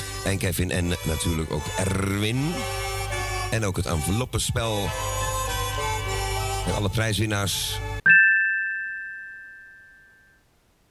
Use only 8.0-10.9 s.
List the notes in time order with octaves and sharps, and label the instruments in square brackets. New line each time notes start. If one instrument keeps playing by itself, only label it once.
[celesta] G6 A6 E7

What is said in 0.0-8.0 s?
en Kevin en natuurlijk ook Erwin. En ook het enveloppenspel. En alle prijswinnaars